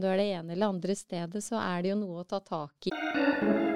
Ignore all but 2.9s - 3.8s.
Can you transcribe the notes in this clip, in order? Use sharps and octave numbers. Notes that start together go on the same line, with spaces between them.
D#4 F5 F#5
C#4 D4 B4 A5 A#5
G#3 A3 C#4 E4 G#4
E4 G#4 F5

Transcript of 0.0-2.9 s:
du er det ene eller andre stedet, så er det jo noe å ta tak